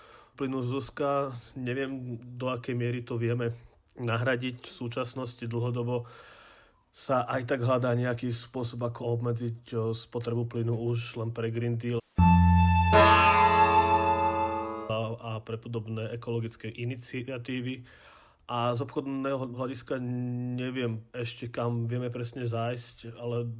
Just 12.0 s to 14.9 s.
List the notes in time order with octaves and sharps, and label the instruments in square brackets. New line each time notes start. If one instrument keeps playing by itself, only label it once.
[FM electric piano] F2 [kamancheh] A5
[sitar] A2 G#3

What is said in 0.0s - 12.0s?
plynu z Ruska. Neviem, do akej miery to vieme nahradiť v súčasnosti dlhodobo sa aj tak hľadá nejaký spôsob, ako obmedziť spotrebu plynu už len pre Green Deal